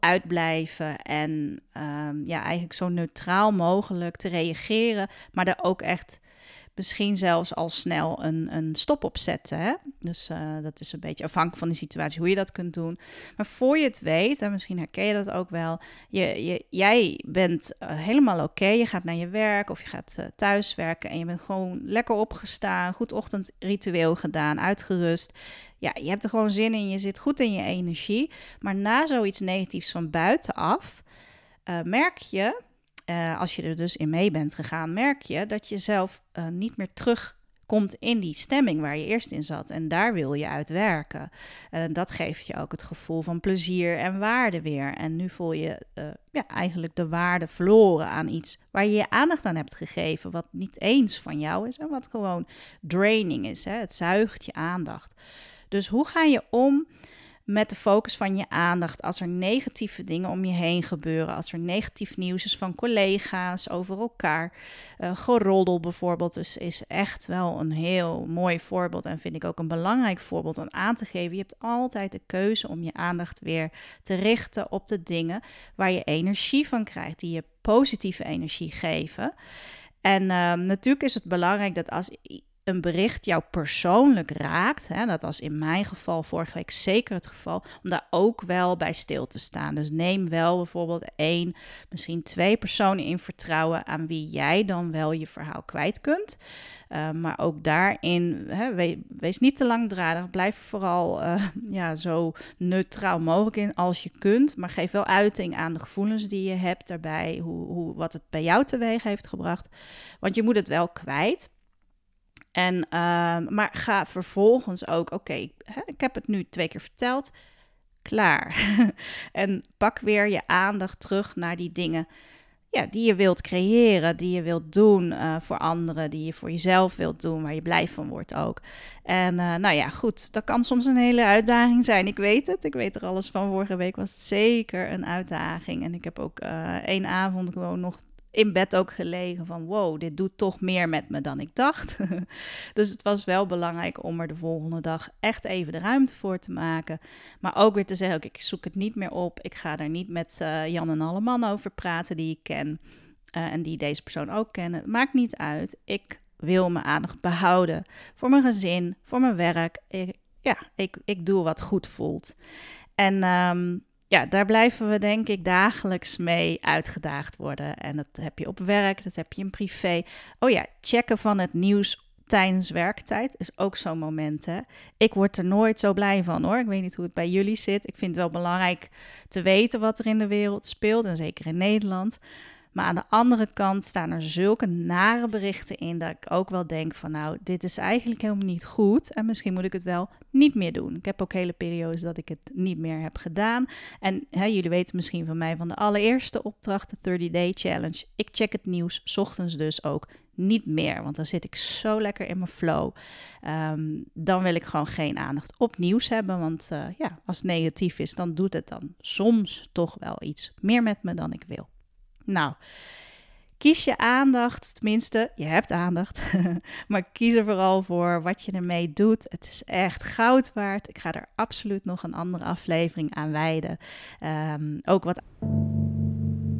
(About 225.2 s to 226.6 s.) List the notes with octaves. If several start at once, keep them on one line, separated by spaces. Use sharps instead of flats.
G2 D3 A3